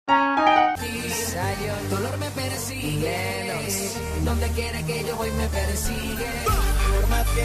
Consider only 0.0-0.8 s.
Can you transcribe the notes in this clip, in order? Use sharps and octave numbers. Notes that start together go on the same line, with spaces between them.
C#4 A#5
D#4 G#5
G5
F#5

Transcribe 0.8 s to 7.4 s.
ti. Dolor me persigue, donde quiera que yo voy me persigue. Por más que